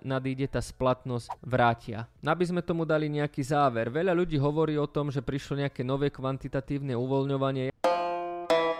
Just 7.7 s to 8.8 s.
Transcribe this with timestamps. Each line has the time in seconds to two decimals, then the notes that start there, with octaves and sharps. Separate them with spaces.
7.84 F3
8.50 E3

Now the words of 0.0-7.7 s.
nadíde tá splatnosť, vrátia. No aby sme tomu dali nejaký záver. Veľa ľudí hovorí o tom, že prišlo nejaké nové kvantitatívne uvoľňovanie.